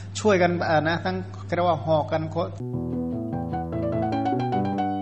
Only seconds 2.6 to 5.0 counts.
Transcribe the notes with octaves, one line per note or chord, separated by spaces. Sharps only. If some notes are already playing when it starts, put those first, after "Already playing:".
Already playing: B2
E2
B3
A2
E2 G5
E2 F#5
A2 E5
D5
A2 E5
F#5
C#4 G5
F#5
B2
G5
G2 F#5
G5
G2
F#5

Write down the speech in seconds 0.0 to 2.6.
ช่วยกันนะ ทั้งเรียกว่าหอกกัน